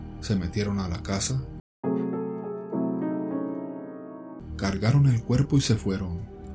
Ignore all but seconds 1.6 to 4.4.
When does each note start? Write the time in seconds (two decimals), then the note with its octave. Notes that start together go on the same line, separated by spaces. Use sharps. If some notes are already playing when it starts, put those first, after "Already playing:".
1.83 C3 F#3 A3 G#4
2.13 A4
2.43 G#4
2.72 C3 F#3 A3 E4
3.02 D#4
3.31 C#4